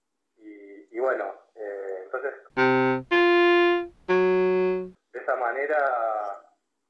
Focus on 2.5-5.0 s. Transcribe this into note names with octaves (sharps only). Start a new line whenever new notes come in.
C3
F4
F#3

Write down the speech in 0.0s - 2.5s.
y, bueno, eh, entonces